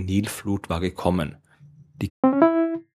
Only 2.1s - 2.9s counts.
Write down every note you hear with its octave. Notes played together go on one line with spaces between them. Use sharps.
C4
C#4
E4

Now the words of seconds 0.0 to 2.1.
Nilflut war gekommen. Die